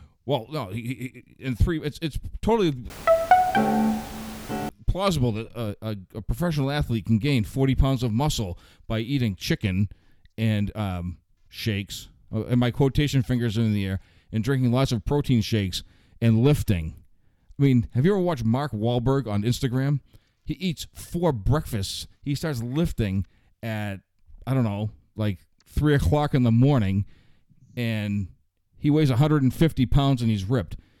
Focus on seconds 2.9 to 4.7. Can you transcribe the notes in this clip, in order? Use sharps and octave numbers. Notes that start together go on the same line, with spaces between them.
E5
F#5
D2 D3 A3 C#4 G4 G5
D3 A3 C#4 G4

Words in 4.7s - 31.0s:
plausible that a, a, a professional athlete can gain 40 pounds of muscle by eating chicken and um, shakes, Uh, and my quotation fingers in the air, and drinking lots of protein shakes and lifting. I mean, have you ever watched Mark Wahlberg on Instagram? He eats four breakfasts. He starts lifting at I don't know, like three o'clock in the morning, and he weighs 150 pounds and he's ripped.